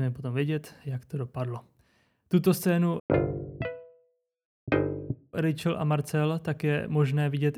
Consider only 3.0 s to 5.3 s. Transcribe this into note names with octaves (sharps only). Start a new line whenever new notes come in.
G1 C2 F4
B4 E5
G1 D#4 C5 G5 G#5